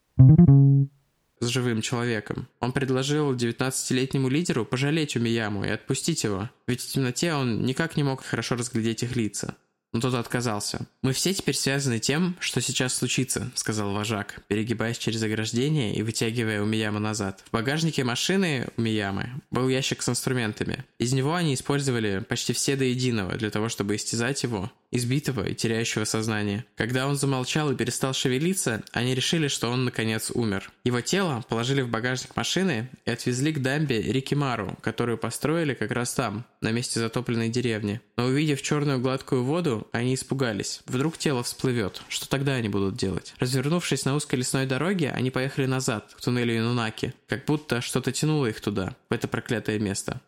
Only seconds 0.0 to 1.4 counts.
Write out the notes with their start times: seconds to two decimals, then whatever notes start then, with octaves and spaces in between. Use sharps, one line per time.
0.19 C3
0.29 D#3
0.38 F3
0.48 C#3